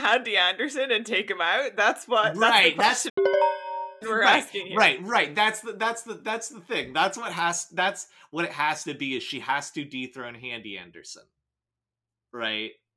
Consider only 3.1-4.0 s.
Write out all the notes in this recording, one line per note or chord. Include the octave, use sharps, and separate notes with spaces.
G4
C#5
D5
A#5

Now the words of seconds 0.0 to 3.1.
Handy Anderson and take him out? That's what. right. That's the